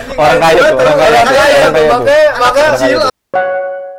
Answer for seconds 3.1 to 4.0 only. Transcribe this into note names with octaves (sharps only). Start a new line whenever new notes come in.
C#5 F#5